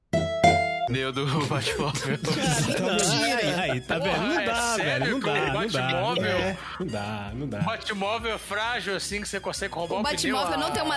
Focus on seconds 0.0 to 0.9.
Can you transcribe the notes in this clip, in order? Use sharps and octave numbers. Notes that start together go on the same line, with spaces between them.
E5
F5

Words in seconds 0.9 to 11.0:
pneus do Batmóvel. Aí, aí, aí, tá vendo? Não é dá, sério velho. Não dá, o não dá. Não Batmóvel- dá, não dá. Não dá. Batmóvel é frágil assim que você consegue roubar O um Batmóvel pneu, não tem uma